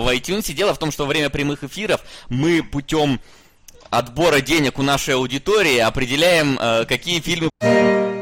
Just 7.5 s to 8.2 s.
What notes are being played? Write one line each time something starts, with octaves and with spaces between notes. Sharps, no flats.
A#2 G3 A#3 D#5